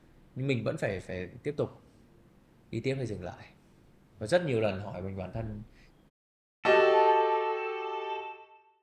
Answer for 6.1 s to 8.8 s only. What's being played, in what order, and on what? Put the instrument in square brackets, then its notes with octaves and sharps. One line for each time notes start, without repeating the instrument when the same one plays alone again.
[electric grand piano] F#4 G4 D#5 [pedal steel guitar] A4